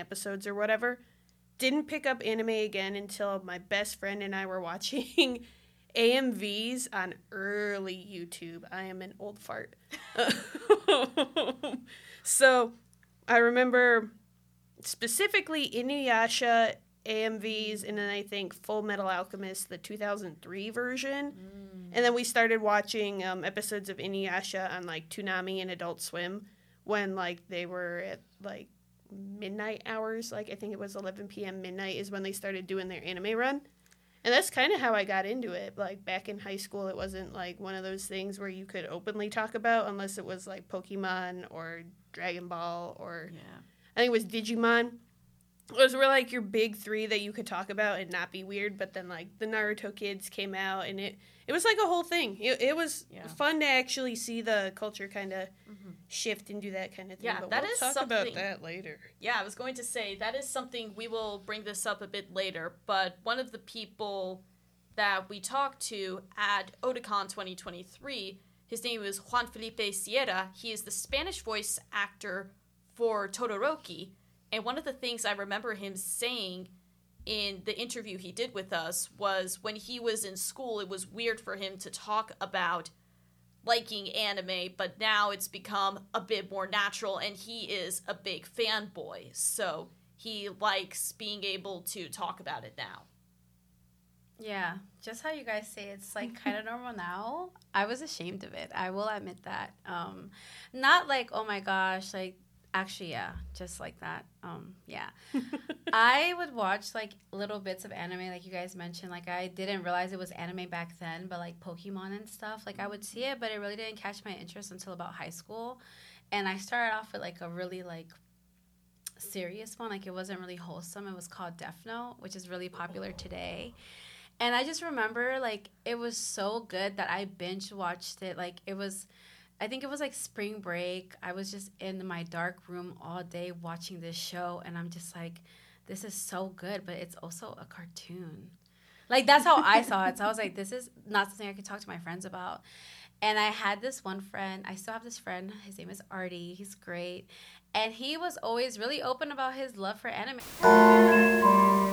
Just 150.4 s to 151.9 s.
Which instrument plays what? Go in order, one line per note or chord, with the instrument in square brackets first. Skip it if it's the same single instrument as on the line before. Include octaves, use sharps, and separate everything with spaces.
[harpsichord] F#2 [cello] A3 F4 [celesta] A5 B5 F#6
[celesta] G#6 E7
[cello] G3 [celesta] D5 B5 C6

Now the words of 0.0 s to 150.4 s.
episodes or whatever. Didn't pick up anime again until my best friend and I were watching AMVs on early YouTube. I am an old fart. so, I remember specifically Inuyasha AMVs, and then I think Full Metal Alchemist, the 2003 version. And then we started watching um, episodes of Inuyasha on like Toonami and Adult Swim when like they were at like midnight hours. Like I think it was 11 p.m. midnight is when they started doing their anime run. And that's kind of how I got into it. Like back in high school, it wasn't like one of those things where you could openly talk about unless it was like Pokemon or Dragon Ball or Yeah. I think it was Digimon. Those were like your big three that you could talk about and not be weird. But then like the Naruto kids came out and it it was like a whole thing. It, it was Yeah. fun to actually see the culture kind of mm-hmm. shift and do that kind of thing. Yeah, but that we'll is talk something- about that later. Yeah, I was going to say that is something we will bring this up a bit later, but one of the people that we talked to at Otakon 2023, his name is Juan Felipe Sierra. He is the Spanish voice actor for Todoroki, and one of the things I remember him saying in the interview he did with us was when he was in school, it was weird for him to talk about liking anime, but now it's become a bit more natural, and he is a big fanboy, so he likes being able to talk about it now. Yeah, just how you guys say it's like kind of normal now. I was ashamed of it. I will admit that. Um, not like oh my gosh, like actually yeah, just like that. Um, yeah, I would watch like little bits of anime, like you guys mentioned. Like I didn't realize it was anime back then, but like Pokemon and stuff. Like I would see it, but it really didn't catch my interest until about high school, and I started off with like a really like serious one. Like it wasn't really wholesome. It was called Death Note, which is really popular today. And I just remember like it was so good that I binge watched it. Like it was I think it was like spring break. I was just in my dark room all day watching this show and I'm just like this is so good, but it's also a cartoon. Like that's how I saw it. So I was like this is not something I could talk to my friends about. And I had this one friend, I still have this friend, his name is Artie. He's great. And he was always really open about his love for anime.